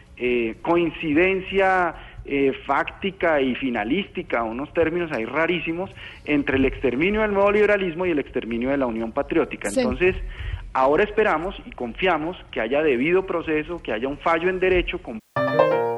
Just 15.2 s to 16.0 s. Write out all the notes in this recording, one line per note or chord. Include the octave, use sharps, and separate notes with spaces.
C3 D5
D5
D#3
C5
A#2 A#4